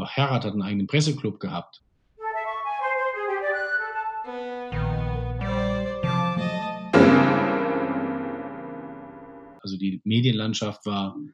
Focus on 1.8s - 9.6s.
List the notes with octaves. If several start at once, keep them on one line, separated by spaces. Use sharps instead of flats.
A4
E5
C#6
G#5
C5
C5
G#4
G4
D5
F#6
A4
A5
B3
A#1 D#3 B3
G3 C5 D5
C3 E3 F3 A5 D6
F#3 A3 D#5 A5
G2 C#3 E3 G#3 A#3 C4